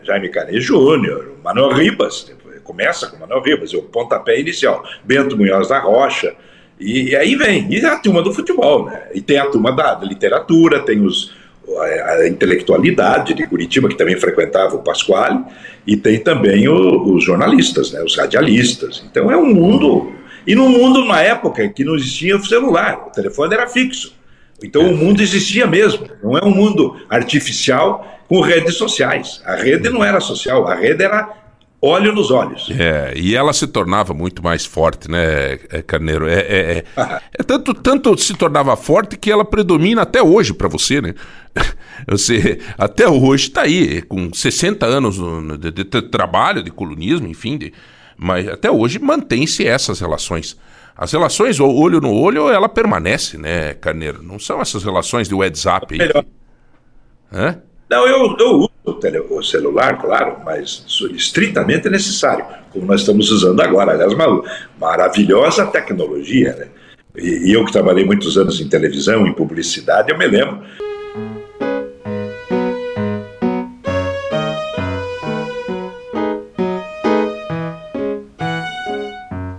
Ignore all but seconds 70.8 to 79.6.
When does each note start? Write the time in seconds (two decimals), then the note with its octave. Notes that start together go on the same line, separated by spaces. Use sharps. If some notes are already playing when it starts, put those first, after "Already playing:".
Already playing: G#4
71.15 A2
71.60 G#3 C#4 G#4 B4
72.05 G#2 B4
72.50 F#3 B3
72.96 G#2
73.42 F#3 B3
73.86 F#2 C#5
74.32 D#3 A3 D#5
74.77 F#2 B4
75.23 D#3 A3
75.68 F#3
76.13 A3 D#4 G#4 B4
76.58 F#3 D#5
77.04 A3 D#4 G#4 B4
77.50 E3
77.94 G#3 C#4
78.41 E3 F#5
78.86 G#3 C#4
79.31 F#2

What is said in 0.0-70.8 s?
Jaime Canet Júnior, Manuel Ribas, começa com Manuel Ribas, o pontapé inicial, Bento Munhoz da Rocha, e, e, aí vem, e a turma do futebol, né? E tem a turma da, da literatura, tem os, a, intelectualidade de Curitiba, que também frequentava o Pasquale, e tem também o, os jornalistas, né? Os radialistas. Então é um mundo, e num mundo, na época, que não existia celular, o telefone era fixo. Então o mundo existia mesmo, não é um mundo artificial com redes sociais. A rede não era social, a rede era olho nos olhos. É, e ela se tornava muito mais forte, né, é, Carneiro? É, é, é, é tanto, tanto se tornava forte que ela predomina até hoje para você, né? Você até hoje está aí, com 60 anos de, de, de, trabalho, de colunismo, enfim, de, mas até hoje mantém-se essas relações. As relações olho no olho, ela permanece, né, Carneiro? Não são essas relações de WhatsApp aí. Melhor. Hã? Não, eu, eu uso o, tele, o, celular, claro, mas estritamente necessário, como nós estamos usando agora. Aliás, uma maravilhosa tecnologia, né? E, e eu que trabalhei muitos anos em televisão, em publicidade, eu me lembro